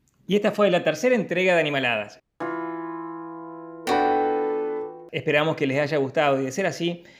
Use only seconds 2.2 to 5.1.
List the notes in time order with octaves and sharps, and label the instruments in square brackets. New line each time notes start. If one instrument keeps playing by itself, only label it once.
[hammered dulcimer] E3 F4
[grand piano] B3 D4 B4 [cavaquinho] F#4 G5 [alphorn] A4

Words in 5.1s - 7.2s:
Esperamos que les haya gustado y de ser así,